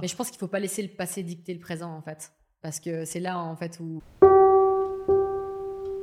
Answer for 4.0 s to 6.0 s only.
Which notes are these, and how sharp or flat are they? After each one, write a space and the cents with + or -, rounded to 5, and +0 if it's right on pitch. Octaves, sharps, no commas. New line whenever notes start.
G4 -35
G4 -15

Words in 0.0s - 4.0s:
Mais je pense qu'il faut pas laisser le passé dicter le présent, en fait. Parce que c'est là, en fait, où